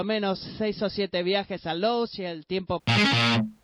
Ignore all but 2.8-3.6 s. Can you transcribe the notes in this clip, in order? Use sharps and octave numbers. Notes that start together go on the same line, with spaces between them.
A#2
G#3
C#4
A#2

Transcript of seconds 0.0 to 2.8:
menos seis o siete viajes a Lowe's y el tiempo